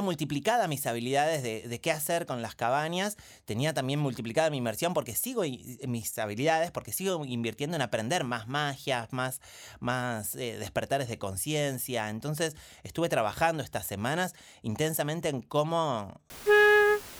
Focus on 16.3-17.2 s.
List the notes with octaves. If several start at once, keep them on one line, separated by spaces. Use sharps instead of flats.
G#4